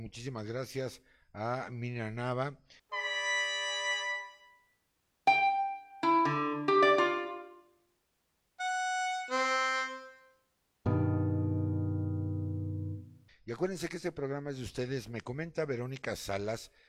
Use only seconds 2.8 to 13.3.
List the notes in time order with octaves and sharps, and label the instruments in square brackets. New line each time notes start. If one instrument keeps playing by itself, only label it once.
[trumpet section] G#4 D5 B5
[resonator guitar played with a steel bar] G5
E4
D3
G4
D5
F4
[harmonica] F#5
C4
[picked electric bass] G2 B2 D#3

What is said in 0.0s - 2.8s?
Muchísimas gracias a Mina Nava.